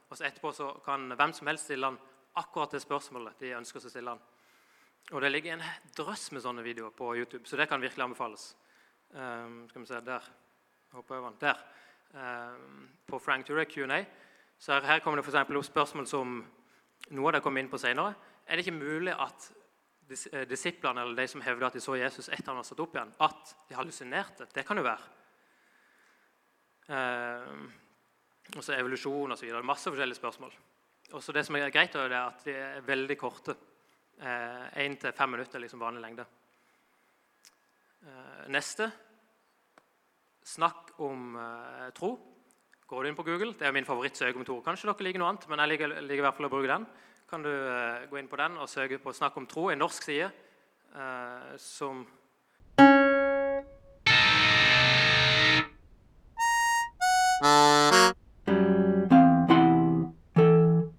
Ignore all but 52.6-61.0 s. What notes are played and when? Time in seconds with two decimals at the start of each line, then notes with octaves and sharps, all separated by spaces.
52.78 C#4
54.07 D#4 A4
56.39 A#5
57.01 F#5
57.43 D3 A4
57.91 F#3 A#3 C#5
58.47 F#2 F#3 G3
59.10 E2 C4 F5
59.48 E2 C3 E3 E4 F#5 C6
60.36 E3 A4